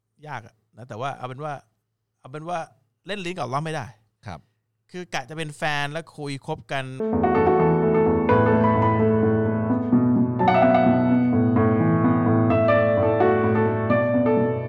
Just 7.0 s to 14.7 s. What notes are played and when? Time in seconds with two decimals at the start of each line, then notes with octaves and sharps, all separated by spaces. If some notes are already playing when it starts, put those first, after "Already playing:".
Already playing: A3
7.12 E2
7.23 F#4
7.35 E2 A4
7.47 F#4
7.59 E3 A4
7.83 A3
7.94 A4
8.06 E2
8.29 A2 B4
8.46 A4
8.53 A3
8.64 B5
8.76 A2
8.82 B5
8.99 A3
9.23 A2
9.46 A3
9.70 B3
9.92 B2
10.16 B2
10.39 F#3 A5
10.48 F#5
10.54 E5
10.62 B3 F#5
10.74 F#5
10.86 B2
11.10 B3
11.33 A2
11.56 A2
11.80 E3
12.04 B3
12.26 A2
12.50 A2 E5
12.68 D5
12.73 A3
12.97 A2
13.03 A4
13.20 A3 F#4
13.44 A2
13.55 A4
13.66 A3
13.90 B2 D5
14.14 B3
14.26 A4
14.37 B2